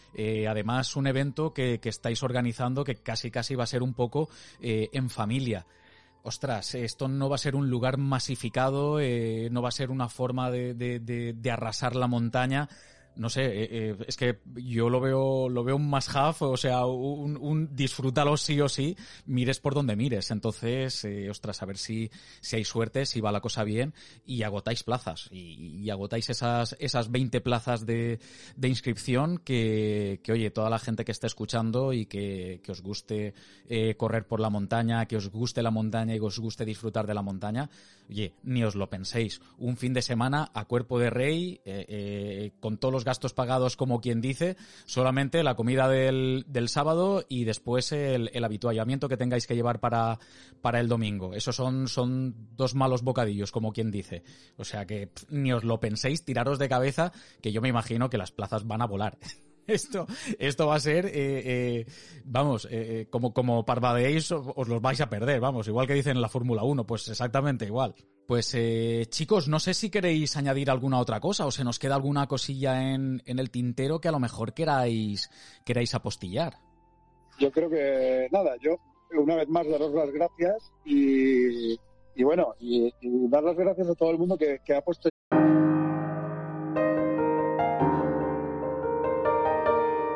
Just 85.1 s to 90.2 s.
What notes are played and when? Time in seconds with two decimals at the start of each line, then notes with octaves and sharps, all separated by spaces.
85.32 G#1 G#2 F3 D#5 G5
86.76 C5 D#5
86.97 C5
87.18 A#4
87.38 C5
87.59 F5 G#5
87.79 D#2 D3 F3 G5 A#5
88.00 C5
88.21 C5
88.63 C5
88.83 A#4
89.04 C5
89.25 A#4 D5
89.45 D#5 G5
89.66 A#4 D5